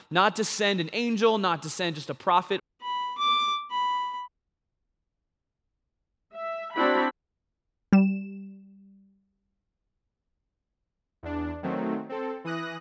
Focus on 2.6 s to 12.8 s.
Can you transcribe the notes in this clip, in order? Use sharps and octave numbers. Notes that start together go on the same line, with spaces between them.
B5
D6
B5
E5
C4 D4 E4 F#4 B5
G3 E7
E2 D4
D#3 F#3 A3 C4
C4 A4
E3 D#6 F#6 A#6